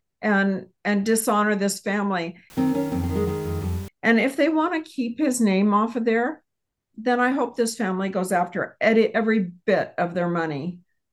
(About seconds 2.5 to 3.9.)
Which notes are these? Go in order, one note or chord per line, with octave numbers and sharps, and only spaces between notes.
D#3 C4
D#3 C#4
F2 C4
C4
D#3
G#3
D#3 G#3
F2
F2 G3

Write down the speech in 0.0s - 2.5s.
and and dishonor this family.